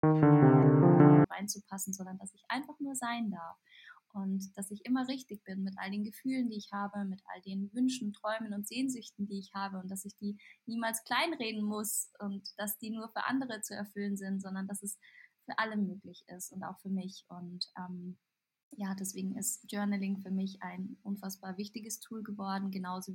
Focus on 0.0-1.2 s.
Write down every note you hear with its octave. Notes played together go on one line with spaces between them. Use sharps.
D#3
D3
C3
D3
F3
D3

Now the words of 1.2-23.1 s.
reinzupassen, sondern dass ich einfach nur sein darf und dass ich immer richtig bin mit all den Gefühlen, die ich habe, mit all den Wünschen, Träumen und Sehnsüchten, die ich habe und dass ich die niemals kleinreden muss und dass die nur für andere zu erfüllen sind, sondern dass es für alle möglich ist und auch für mich. Und ähm, ja, deswegen ist Journaling für mich ein unfassbar wichtiges Tool geworden, genauso